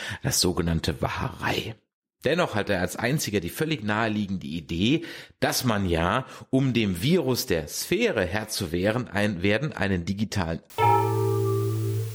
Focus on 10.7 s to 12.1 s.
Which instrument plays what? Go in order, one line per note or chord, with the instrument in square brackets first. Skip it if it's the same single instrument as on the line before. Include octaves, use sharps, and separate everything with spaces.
[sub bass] A2 [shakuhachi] G4 [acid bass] A4 [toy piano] G#5 A#5